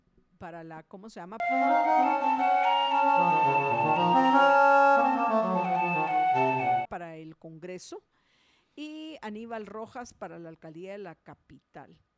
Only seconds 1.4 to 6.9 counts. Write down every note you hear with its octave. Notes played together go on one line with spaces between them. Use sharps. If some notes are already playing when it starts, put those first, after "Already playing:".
Already playing: F5
C4
C#4
D#4
D#4 F#5
C4
C#4 A5
C4 A5
C#4 F#5
A#5
C#4 A5
C#4
F3
D#3
C#3
C#3
A#2
D#3
F3 A#5
C4
A#5
C#4
A5
A#3
C4
A#3
A3
F#3
F3 A5
F3 F#5
A5
F3
D#3
F#5
C3 A5
C3
A#2 F#5